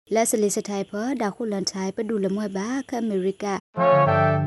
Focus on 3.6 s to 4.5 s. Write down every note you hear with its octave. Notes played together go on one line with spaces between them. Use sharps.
F3 A3 C#4 F4 C#5
D3
G2 D4 A4 E5 G5